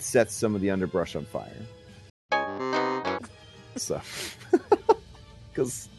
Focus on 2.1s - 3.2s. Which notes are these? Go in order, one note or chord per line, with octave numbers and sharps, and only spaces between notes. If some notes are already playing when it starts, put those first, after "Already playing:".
C#2 C#5 D#5 G#5
G2
C3
B2 B3 D#4
F#2 E3 C#4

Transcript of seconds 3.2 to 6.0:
So, because